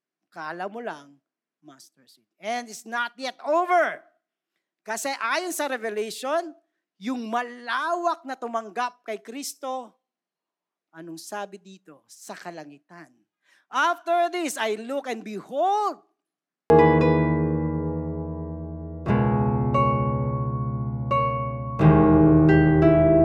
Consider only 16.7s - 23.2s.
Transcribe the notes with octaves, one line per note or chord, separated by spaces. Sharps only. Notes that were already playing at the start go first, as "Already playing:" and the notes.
Already playing: E2 D#3 A#3 G#4
B4
B4
C#2 B2 G#3
C#5
C#5
E1 D#2 D#3 G#3
G4
E4